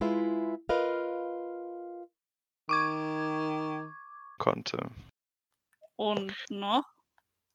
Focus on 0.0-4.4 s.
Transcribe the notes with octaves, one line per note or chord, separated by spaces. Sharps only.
G#3 E4 F4 B4 E5
F4 A#4 B4 D#5 F5
D#3 C#6 D6 G#6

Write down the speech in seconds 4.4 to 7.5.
konnte. Und noch?